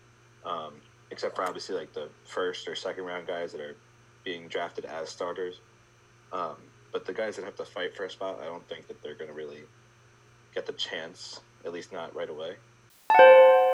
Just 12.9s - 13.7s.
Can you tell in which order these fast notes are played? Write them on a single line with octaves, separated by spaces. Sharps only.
A5 F#5 C5